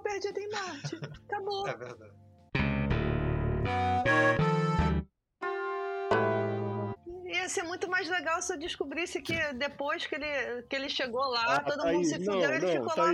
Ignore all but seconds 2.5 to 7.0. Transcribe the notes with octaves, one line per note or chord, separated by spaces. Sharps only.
C#2 C3
D1 D2 A#2
F#2 B3
A#2 D#3 C#5
D#3 F3 A4
D2 E3 G3
F4 G4
A2 E3 F#3 G#3 A3 B4 C#5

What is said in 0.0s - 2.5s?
perdido em Marte. Acabou. É verdade.